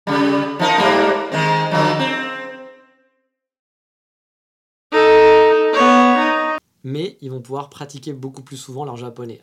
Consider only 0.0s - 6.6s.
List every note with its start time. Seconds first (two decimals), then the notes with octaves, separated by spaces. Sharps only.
0.07 C#3 G3
0.59 F3 D#4 A#4
0.78 G#2 G3 A#3
1.32 D#3 G#3 C4
1.71 D3 F3 F#3
1.99 C4
4.92 D#4 A4
5.73 B3 C#5
6.18 D#4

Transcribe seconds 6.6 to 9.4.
mais ils vont pouvoir pratiquer beaucoup plus souvent leur japonais.